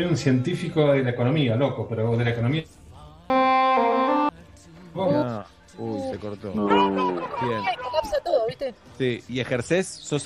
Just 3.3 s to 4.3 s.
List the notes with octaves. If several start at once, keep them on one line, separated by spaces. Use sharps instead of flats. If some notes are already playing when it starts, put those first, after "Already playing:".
Already playing: C4
A#3
C4
D4